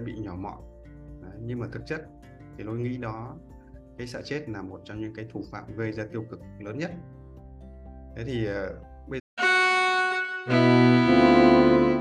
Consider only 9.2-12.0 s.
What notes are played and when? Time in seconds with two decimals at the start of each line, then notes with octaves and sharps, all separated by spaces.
9.38 F#4 F#5
10.48 B2 B3 E4
11.07 D2 C4 F4